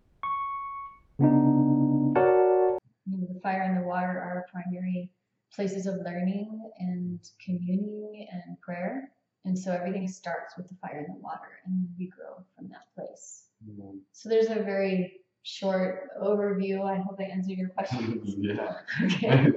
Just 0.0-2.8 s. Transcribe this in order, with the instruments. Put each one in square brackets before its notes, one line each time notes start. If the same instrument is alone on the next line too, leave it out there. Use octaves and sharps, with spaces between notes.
[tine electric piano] C#6
C#3 B3 D4 D#4
F#4 A#4 C#5 D5 F#5 A5